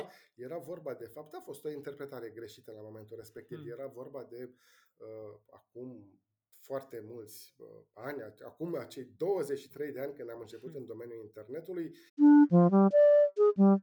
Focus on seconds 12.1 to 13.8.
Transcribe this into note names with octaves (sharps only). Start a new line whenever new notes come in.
D4
F3
G3
D5
G#4
G3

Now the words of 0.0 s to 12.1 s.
e... era vorba de fapt, a fost o interpretare greșită la momentul respectiv. Hmm. Era vorba de uh, acum foarte mulți uh, ani, acum acei 23 de ani când am început hmm. în domeniul internetului,